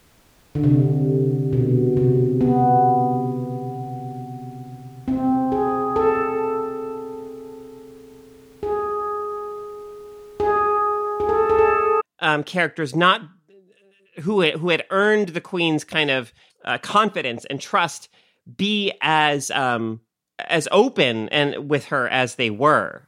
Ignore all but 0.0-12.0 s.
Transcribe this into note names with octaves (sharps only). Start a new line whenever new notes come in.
D3
C3
B2
C3
B3
C4
G#4
A4
G#4
G#4
G#4
A4
A4
G#4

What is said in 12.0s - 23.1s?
um, characters not who had, who had earned the queen's kind of uh, confidence and trust be as um as open and with her as they were.